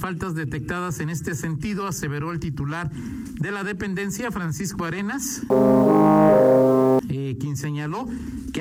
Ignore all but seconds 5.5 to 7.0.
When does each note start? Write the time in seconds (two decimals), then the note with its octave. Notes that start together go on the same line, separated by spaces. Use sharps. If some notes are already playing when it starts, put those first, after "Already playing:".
Already playing: C3 G#3
5.85 D#3 G#3
6.31 C3 C4